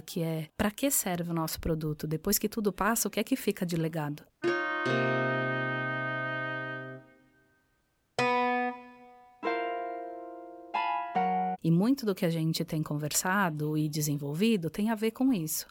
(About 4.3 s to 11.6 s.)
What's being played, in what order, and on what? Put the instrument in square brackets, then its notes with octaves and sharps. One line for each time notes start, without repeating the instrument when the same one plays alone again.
[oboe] D#4 [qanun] F4 C#5
[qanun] C3 A#3
[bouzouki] B3
[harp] E4 F4 A#4 C5 F5
F5 G#5 A5 B5
F#3 A#4 F#5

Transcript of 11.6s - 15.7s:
E muito do que a gente tem conversado e desenvolvido tem a ver com isso.